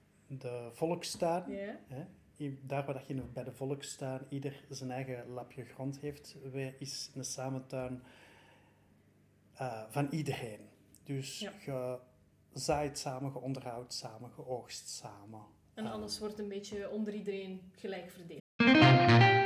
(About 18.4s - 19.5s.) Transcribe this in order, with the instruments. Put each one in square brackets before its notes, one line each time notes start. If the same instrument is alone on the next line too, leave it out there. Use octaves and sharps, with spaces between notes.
[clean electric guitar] A#3
C4
D#4
[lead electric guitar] C3 [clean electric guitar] F4
[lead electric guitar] A#2
[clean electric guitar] G4